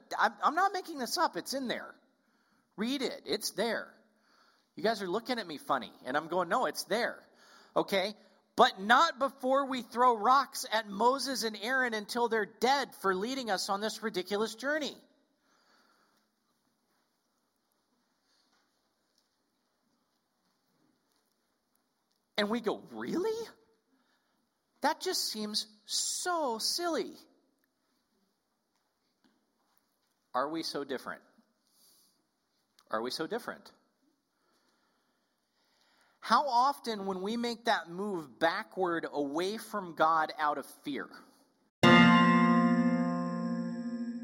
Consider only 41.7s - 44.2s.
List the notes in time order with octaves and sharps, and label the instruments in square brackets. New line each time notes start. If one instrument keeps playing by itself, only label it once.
[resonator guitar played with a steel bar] F3 [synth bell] A#3 B3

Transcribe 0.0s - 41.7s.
I'm, I'm not making this up. It's in there. Read it. It's there. You guys are looking at me funny, and I'm going, no, it's there. Okay? But not before we throw rocks at Moses and Aaron until they're dead for leading us on this ridiculous journey. And we go, Really? That just seems so silly. Are we so different? Are we so different? How often, when we make that move backward away from God out of fear,